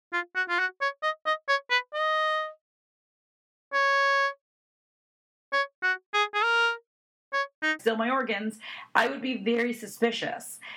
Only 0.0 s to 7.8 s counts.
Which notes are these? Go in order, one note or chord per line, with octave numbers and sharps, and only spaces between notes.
F4
F#4
F4
F#4
C#5
D#5
D#5
C#5
B4
D#5
C#5
C#5
F#4
G#4
G#4
A#4
C#5
D#4